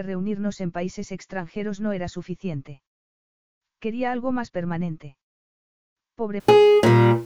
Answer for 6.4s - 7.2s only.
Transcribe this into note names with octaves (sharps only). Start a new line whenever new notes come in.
G#4
A#2 G3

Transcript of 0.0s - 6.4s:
reunirnos en países extranjeros no era suficiente. Quería algo más permanente. Pobre